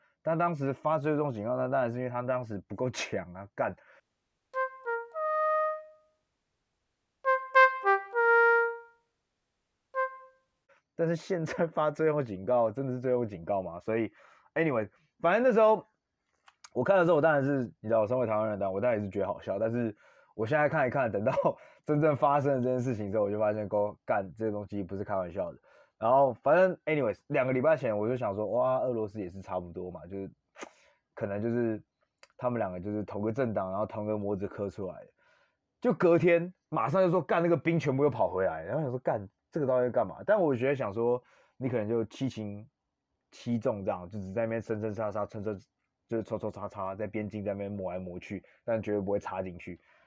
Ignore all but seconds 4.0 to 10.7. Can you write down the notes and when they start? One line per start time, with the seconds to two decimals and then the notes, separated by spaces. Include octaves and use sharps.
4.55 C5
4.86 A#4
5.15 D#5
7.26 C5
7.55 C5
7.85 G4
8.15 A#4
9.95 C5